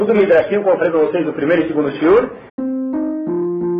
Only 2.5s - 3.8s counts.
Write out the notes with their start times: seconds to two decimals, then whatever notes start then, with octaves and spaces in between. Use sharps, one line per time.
2.58 C4
2.93 D#4
3.27 F3
3.61 F3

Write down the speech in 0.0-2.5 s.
tudo Midrashim, como eu falei para vocês no primeiro e segundo Shiur,